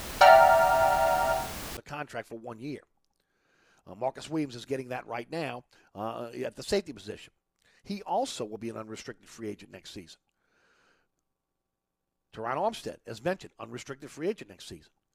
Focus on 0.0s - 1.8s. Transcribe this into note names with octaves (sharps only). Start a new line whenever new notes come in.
D5 E5 F#5 G5 A#5 F6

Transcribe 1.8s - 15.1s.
a contract for one year. Uh, Marcus Williams is getting that right now uh, at the safety position. He also will be an unrestricted free agent next season. Terron Armstead, as mentioned, unrestricted free agent next season.